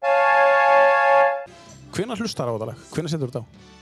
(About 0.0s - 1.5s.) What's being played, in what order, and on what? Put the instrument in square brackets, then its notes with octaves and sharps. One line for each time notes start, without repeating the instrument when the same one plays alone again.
[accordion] C#5 F5 G#5 A5